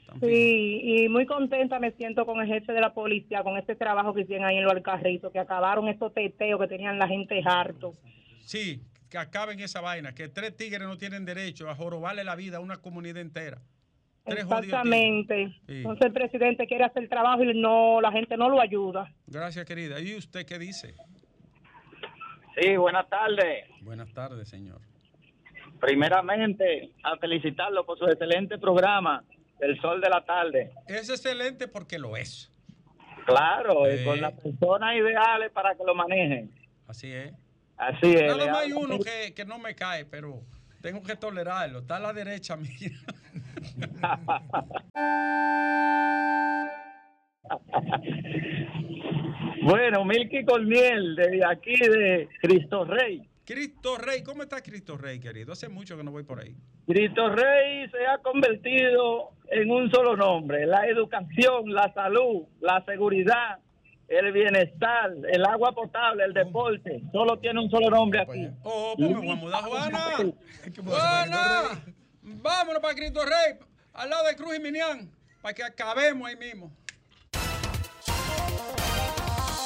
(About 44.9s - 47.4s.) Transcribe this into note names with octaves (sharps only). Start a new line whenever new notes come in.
D4 G5 A5